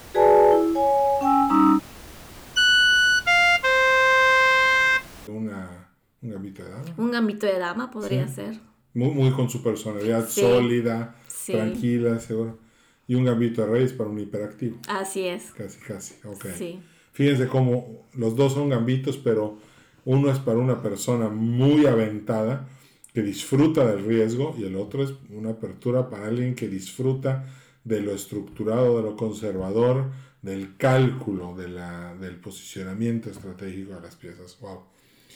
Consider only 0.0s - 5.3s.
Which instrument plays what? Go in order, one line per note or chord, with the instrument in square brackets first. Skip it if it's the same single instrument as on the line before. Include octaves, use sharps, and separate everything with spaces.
[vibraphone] F#4 G#4 B4 D5 G#5 A5
E4
C#5 G#5
C#4 G5 G#5 E6
G3 C#4 D#4 A#5 D#6 E6
[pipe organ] F#6
F5
C5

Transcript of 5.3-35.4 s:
Una, un gambito de dama. Un gambito de dama podría Sí. ser. Muy, muy con su personalidad Sí. sólida, Sí. tranquila, segura. Y un gambito de reyes para un hiperactivo. Así es. Casi, casi. Ok. Sí. Fíjense cómo los dos son gambitos, pero uno es para una persona muy aventada que disfruta del riesgo y el otro es una apertura para alguien que disfruta de lo estructurado, de lo conservador, del cálculo, de la, del posicionamiento estratégico de las piezas. Wow.